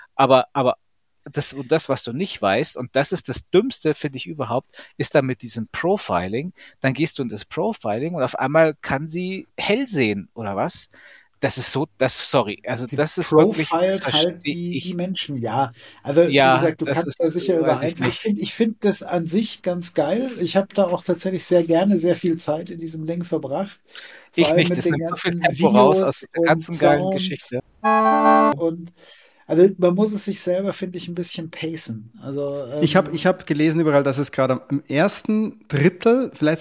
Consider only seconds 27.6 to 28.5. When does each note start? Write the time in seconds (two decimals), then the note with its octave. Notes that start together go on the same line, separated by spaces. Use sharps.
27.84 A3 G#5
28.05 G5
28.11 D4
28.25 G5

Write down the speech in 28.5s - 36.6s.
Und also man muss es sich selber, finde ich, ein bisschen pacen. Also ähm, Ich habe ich hab gelesen überall, dass es gerade im ersten Drittel, vielleicht